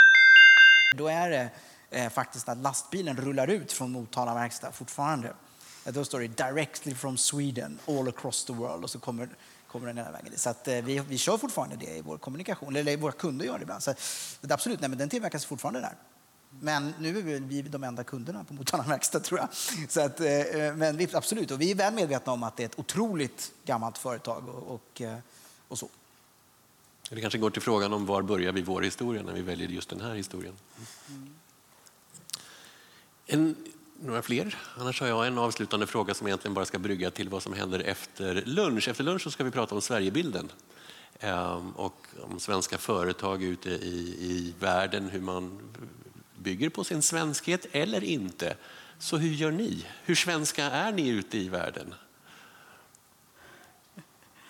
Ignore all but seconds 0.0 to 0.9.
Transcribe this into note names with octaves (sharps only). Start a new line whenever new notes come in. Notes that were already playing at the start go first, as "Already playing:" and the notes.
Already playing: G6
C7
F7
G6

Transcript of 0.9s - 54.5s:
då är det eh, faktiskt att lastbilen rullar ut från Motala verkstad fortfarande. Då står det directly from Sweden, all across the world och så kommer, kommer den hela vägen dit. Så att, eh, vi, vi kör fortfarande det i vår kommunikation, eller våra kunder gör det ibland. Så, absolut, nej, men den tillverkas fortfarande där. Men nu är vi de enda kunderna på Motala verkstad tror jag. Så att, eh, men vi, absolut, och vi är väl medvetna om att det är ett otroligt gammalt företag och, och, eh, och så. Det kanske går till frågan om var börjar vi vår historia när vi väljer just den här historien. En, några fler? Annars har jag en avslutande fråga som egentligen bara ska brygga till vad som händer efter lunch. Efter lunch så ska vi prata om Sverigebilden ehm, och om svenska företag ute i, i världen, hur man bygger på sin svenskhet eller inte. Så hur gör ni? Hur svenska är ni ute i världen?